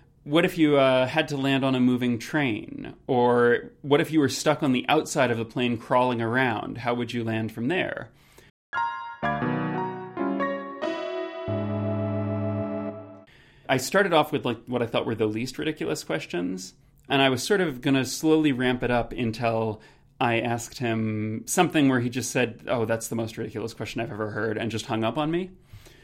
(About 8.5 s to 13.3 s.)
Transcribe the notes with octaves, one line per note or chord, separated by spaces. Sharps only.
A#5 C6 F6 G#6
D2 D5 F5 B5 D6 G#6
B2 D#3 F#3
F#4 A#5
G3 C#4 E4 F4
C#5 C#6 A#6
E4 F#4 D#5
G#2 G#3 D4 E5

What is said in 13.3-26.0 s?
I started off with like what I thought were the least ridiculous questions, and I was sort of going to slowly ramp it up until I asked him something where he just said, "Oh, that's the most ridiculous question I've ever heard," and just hung up on me.